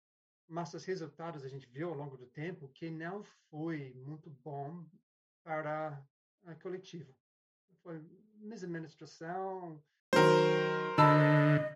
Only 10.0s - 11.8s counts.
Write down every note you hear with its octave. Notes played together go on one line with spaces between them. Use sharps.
D#3 F#3 A#4 C5
D3 D#5 A5 B5 E6